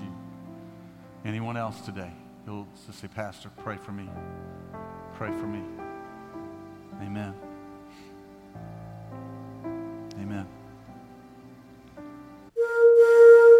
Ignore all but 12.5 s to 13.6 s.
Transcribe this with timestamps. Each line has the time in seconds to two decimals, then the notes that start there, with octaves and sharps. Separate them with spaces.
12.58 A#4
12.97 A#4